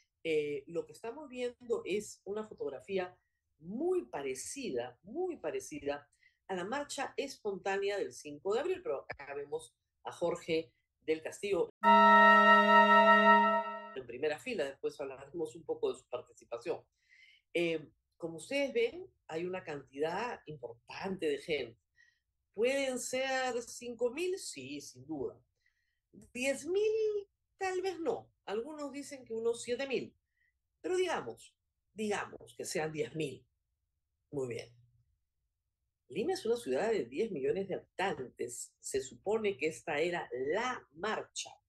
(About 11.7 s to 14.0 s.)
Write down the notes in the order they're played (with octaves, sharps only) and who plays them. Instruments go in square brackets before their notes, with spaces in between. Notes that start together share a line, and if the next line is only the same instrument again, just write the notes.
[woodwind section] G#3 E5 A#5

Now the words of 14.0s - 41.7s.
en primera fila, después hablaremos un poco de su participación. Eh, como ustedes ven, hay una cantidad importante de gente. ¿Pueden ser 5.000? Sí, sin duda. ¿10.000? Tal vez no. Algunos dicen que unos 7.000. Pero digamos, digamos que sean 10.000. Muy bien. Lima es una ciudad de 10 millones de habitantes. Se supone que esta era la marcha.